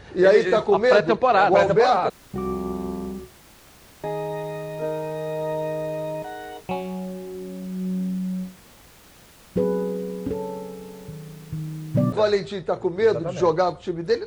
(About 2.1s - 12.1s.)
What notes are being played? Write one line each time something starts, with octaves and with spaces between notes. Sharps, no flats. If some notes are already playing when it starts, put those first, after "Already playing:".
C2 F2 G3 F#4 D6
D#3 G#4 D#5 A#5
D#4 A#4
F#5 A#5
F#3 C#4
F#3 C4 G#4 B4
C#4 A4
D#3
D#3
B2 D3 F#3 B3 D5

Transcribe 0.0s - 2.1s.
E aí ele- tá com medo? pré-temporada, O Alberto.